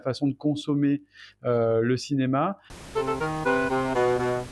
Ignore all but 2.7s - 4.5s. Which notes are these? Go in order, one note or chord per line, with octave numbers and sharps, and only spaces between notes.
C3 A4
A4
D#3 A#4
C3 B4
C3
B2
B2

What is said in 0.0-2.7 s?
façon de consommer le cinéma.